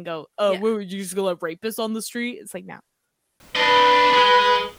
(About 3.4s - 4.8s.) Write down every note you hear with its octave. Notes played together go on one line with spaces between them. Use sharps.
D4 B4 D#5
G#3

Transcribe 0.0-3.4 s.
go, "Oh, Yeah. what, would you just gonna let rapists on the street?" It's like, no.